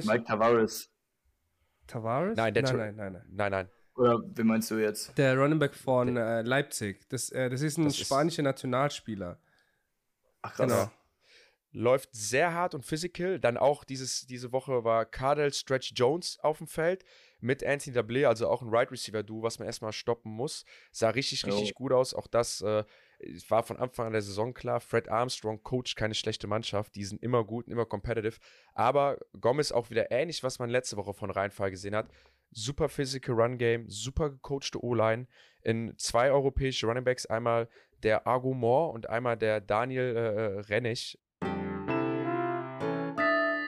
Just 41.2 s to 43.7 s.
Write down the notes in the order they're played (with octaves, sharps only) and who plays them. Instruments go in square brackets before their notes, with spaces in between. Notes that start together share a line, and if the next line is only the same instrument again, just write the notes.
[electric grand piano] F2 G3 [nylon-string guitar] D3 G4
[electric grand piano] C3 E4 E7 [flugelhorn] A4
[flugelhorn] F4
[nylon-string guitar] E3 A4 [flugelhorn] C#4
[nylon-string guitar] D4 [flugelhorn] E5 [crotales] D#6 A6 B6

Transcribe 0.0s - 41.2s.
Mike Tavares. Tavares? Nein, der nein, nein, nein, nein. Nein, nein. Oder wie meinst du jetzt? Der Running Back von äh, Leipzig. Das, äh, das ist ein das spanischer ist Nationalspieler. Ach krass. Genau. Läuft sehr hart und physical. Dann auch dieses, diese Woche war Cardell Stretch Jones auf dem Feld mit Anthony Dablé, also auch ein Right Receiver Duo, was man erstmal stoppen muss. Sah richtig, richtig oh. gut aus. Auch das äh, war von Anfang an der Saison klar. Fred Armstrong coacht keine schlechte Mannschaft. Die sind immer gut und immer competitive. Aber Gomez auch wieder ähnlich, was man letzte Woche von Rheinfall gesehen hat super physical Run Game, super gecoachte O-Line in zwei europäische Running Backs, einmal der Argo Moore und einmal der Daniel äh, äh, Rennig.